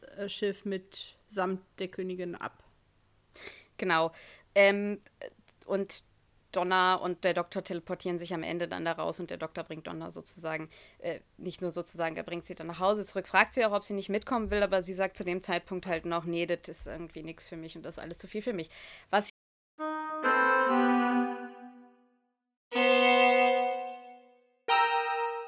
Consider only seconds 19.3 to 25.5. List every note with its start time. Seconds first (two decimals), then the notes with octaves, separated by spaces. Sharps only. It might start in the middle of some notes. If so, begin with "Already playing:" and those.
19.79 D#4
20.24 C4 A4 B4 C5
20.69 B3 G4
22.72 B3 C5
24.68 A#4 G5 A#5 D#6 E6